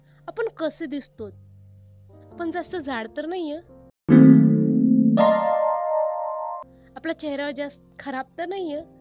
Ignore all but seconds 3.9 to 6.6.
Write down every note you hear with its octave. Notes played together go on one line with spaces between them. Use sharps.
D#3 F#3 A3 A#3 C4
D5 D#5 F5 A5 A#5 C6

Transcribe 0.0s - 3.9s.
आपण कसे दिसतो? आपण जास्त जाड तर नाहीये?